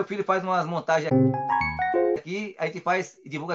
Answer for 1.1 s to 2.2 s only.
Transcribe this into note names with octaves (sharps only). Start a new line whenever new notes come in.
A#2 C#3 C4 G4
G#5
G#5 A#5 B5 C#6 G#6
D#2 C#7
F#5 A#6
F4 G#4 C5